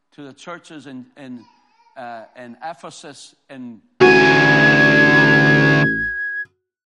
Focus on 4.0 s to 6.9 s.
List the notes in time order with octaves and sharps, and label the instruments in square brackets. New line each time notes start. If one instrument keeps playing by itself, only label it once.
[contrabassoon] A1 [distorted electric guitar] D2 G#5 [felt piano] F#4 [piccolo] G#6